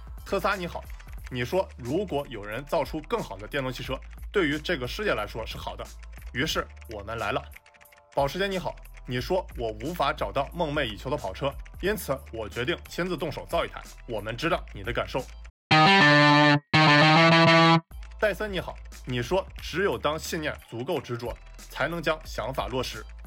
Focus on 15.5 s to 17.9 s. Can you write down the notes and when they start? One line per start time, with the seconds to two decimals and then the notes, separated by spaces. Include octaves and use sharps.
15.72 D#3
15.86 G3
16.00 D3
16.74 D#3
16.88 D3
17.02 D#3
17.17 E3
17.32 E3
17.47 E3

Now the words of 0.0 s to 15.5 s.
：“特斯拉你好，你说如果有人造出更好的电动汽车，对于这个世界来说是好的。于是我们来了。保时捷你好，你说我无法找到梦寐以求的跑车，因此我决定亲自动手造一台。我们知道你的感受。